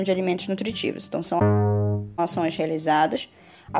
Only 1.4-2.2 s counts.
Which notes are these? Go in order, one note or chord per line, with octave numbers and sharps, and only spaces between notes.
G#2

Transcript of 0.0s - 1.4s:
de alimentos nutritivos. Então, são